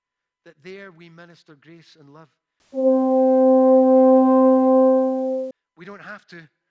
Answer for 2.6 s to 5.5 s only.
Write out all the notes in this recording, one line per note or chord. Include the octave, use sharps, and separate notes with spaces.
C4 C5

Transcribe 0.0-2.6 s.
That there we minister grace and love.